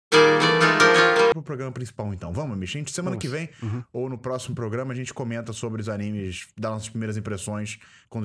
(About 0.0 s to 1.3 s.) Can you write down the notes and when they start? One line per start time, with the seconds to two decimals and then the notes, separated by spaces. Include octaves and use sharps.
0.12 A#2 D#3 G3 A#3 G#4 D5
0.40 E3 A3 D5
0.60 G#3 A3 D#4 F4 A4
0.80 F3 D4 G4 A#4
0.94 F4 G4 C#5 D#5
1.16 G3 A#3